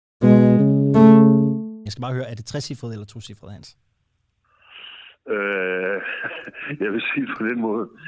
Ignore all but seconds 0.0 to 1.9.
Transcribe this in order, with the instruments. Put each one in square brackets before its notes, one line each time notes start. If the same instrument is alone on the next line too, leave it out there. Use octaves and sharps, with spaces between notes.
[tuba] B2 [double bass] G#3
[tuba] C#3
[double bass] A3